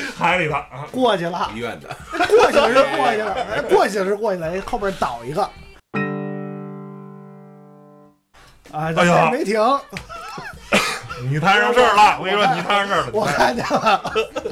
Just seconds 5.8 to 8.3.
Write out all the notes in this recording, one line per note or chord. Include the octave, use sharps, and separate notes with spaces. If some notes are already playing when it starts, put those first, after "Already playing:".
D3 G3 E6 A#6 D#7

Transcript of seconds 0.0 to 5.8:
海里的，过去了，医院的，过去是过去了，哎，过去是过去了，后边倒一个，